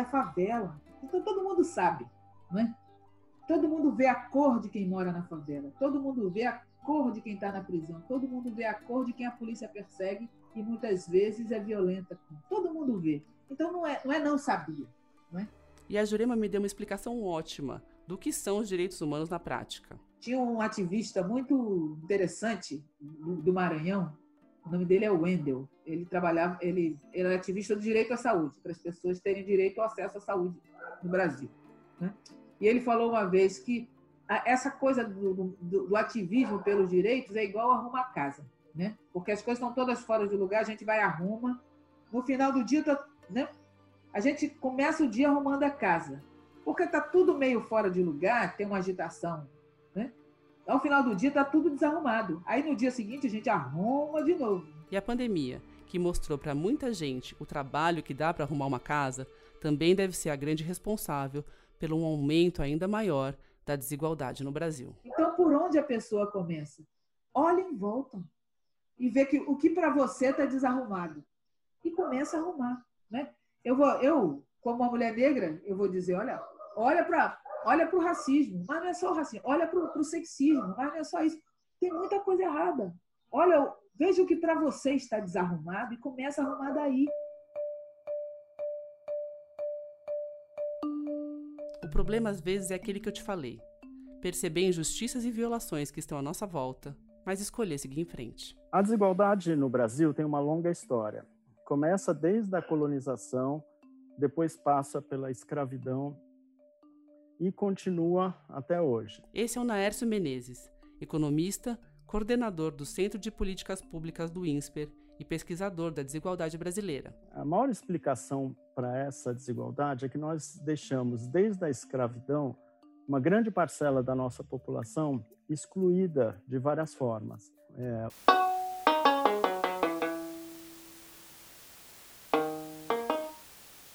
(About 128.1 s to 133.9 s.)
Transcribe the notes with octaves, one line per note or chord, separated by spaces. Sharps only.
F#4
D#4
C#4
G#3
F#3
F#3
E3
E3
D#3
A#3
D#4